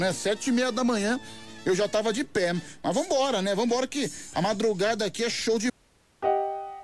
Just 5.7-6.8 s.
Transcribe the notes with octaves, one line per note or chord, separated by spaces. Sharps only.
G4 D#5 F#5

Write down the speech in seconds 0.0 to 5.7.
né? Sete e meia da manhã eu já tava de pé. Mas vambora, né? Vambora que a madrugada aqui é show de